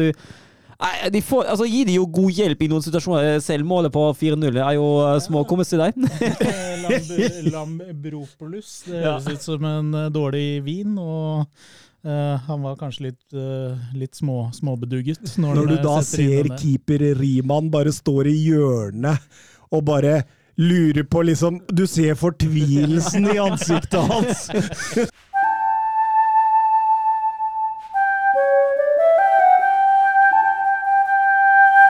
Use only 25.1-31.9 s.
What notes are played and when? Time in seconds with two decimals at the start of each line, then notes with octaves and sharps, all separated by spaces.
25.34 G5
25.44 A5
27.94 G5
28.35 C#5
28.77 D5
28.98 E5
29.18 G5
29.40 F#5
29.60 G5
30.32 A5
30.44 G5
30.65 G5
30.85 G5
31.06 G5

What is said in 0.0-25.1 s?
du Nei, de får, altså Gi de jo god hjelp i noen situasjoner. Selvmålet på 4-0 er jo uh, småkommers til deg. Lambropolus. Det Ja. høres ut som en eh, dårlig vin, og eh, han var kanskje litt, uh, litt små, småbedugget. Når, Når du da ser keeper Riemann bare står i hjørnet og bare lurer på liksom Du ser fortvilelsen i ansiktet hans